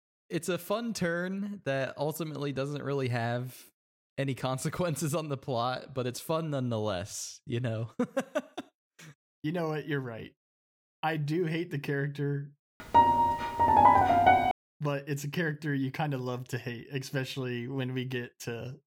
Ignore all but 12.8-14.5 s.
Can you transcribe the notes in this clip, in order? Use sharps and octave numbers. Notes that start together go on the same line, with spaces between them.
A#5
A#5
A5
G#5
B5
G5
F#5
F5
F#5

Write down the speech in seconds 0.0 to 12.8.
it's a fun turn that ultimately doesn't really have any consequences on the plot, but it's fun nonetheless, you know? you know what? You're right. I do hate the character,